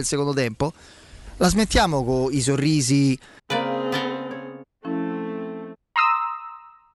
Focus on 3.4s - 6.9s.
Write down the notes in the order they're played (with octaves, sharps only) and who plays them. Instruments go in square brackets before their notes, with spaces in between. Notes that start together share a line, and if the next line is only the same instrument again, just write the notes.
[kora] C#3 A#3 [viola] C4 G#4 [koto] B4 D5
[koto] B3 A4 A#4
[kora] C#5
[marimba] F3 C#4 E4 [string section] A3 C4
[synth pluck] A#5 C6 D#6 E6